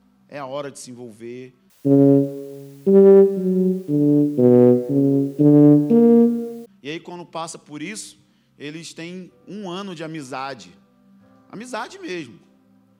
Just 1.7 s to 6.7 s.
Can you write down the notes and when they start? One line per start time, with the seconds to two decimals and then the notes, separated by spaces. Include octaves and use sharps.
1.85 C#3
2.87 G3
3.37 F#3
3.88 D3
4.38 B2
4.89 C#3
5.39 D3
5.90 A#3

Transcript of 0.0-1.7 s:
é a hora de se envolver.